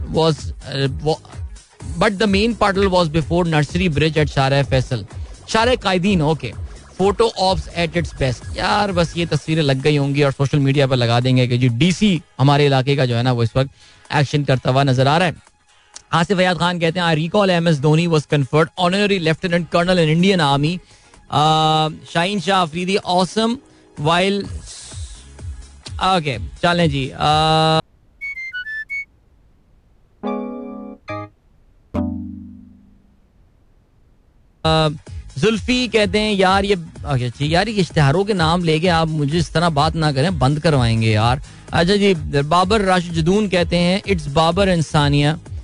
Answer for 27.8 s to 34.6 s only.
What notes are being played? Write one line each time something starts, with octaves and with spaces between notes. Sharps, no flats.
C#7
C7
F#6
A6
C#7
G#3 B3 C#4 D6
G#2 D#5 G#5 D6 D#6 C7
F2 G3 A3 B3 D4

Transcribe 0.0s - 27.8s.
was uh, but the main puddle was before nursery bridge at Shara Faisal. Shahra Quaideen okay photo of at its best यार, बस ये तस्वीरें लग गई होंगी और social media पर लगा देंगे कि जी डीसी हमारे इलाके का जो है ना, वो इस वक्त एक्शन करता हुआ नज़र आ रहा है। आसिफ अयाद खान कहते हैं I recall M S Dhoni was conferred honorary lieutenant colonel in Indian army Shaheen Shah Afridi awesome while okay चलें जी।